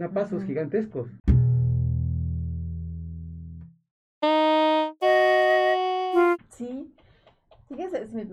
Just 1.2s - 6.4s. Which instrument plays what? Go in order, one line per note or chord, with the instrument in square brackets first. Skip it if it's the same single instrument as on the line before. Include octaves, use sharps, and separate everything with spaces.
[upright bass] E2 B2
[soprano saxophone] D#4
[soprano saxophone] F#4 [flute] D#5
[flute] F4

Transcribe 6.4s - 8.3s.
Sí, fíjese, si me,